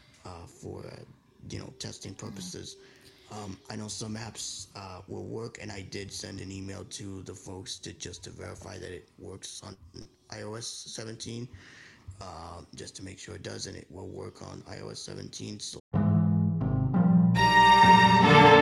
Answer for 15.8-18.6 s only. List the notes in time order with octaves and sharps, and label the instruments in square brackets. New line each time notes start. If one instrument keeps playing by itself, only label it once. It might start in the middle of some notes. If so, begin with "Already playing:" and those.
[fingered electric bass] G#2 E3 G#3
G#1 C3
A#2 F3 G3
[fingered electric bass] B1 [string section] G3 A#5
[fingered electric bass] F2 A#2 F#3
[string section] D3 A#3 A4